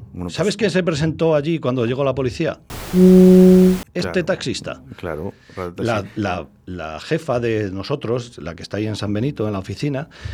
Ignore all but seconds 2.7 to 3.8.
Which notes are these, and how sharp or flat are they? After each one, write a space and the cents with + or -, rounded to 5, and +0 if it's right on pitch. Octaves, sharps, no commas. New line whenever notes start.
F#3 -5